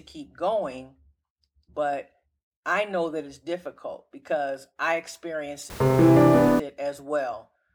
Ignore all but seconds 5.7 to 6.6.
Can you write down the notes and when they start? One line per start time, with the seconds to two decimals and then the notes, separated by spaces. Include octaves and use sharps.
5.80 C3
5.99 E3
6.16 D4
6.34 B3